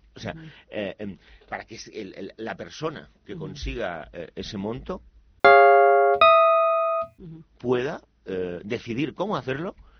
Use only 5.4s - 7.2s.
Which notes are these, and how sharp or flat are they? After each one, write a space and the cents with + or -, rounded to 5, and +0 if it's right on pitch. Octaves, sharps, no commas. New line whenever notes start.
G#4 -35 C#5 +0 F5 +0
E5 +0 D#6 +0